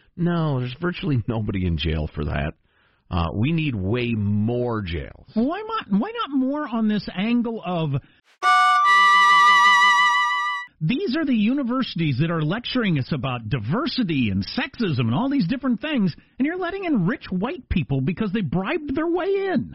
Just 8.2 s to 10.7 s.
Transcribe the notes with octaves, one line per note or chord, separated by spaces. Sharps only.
F#5 D6
B5